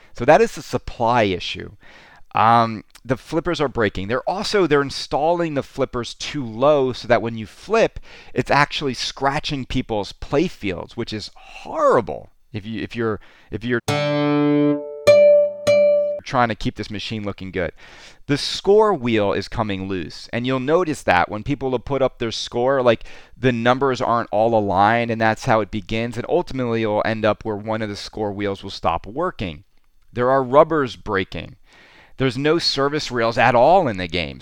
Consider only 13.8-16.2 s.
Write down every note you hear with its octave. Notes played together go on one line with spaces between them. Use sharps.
D3
D5
D5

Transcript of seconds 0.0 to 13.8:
So that is a supply issue. Um, the flippers are breaking. They're also they're installing the flippers too low so that when you flip, it's actually scratching people's play fields, which is horrible if you if you're if you're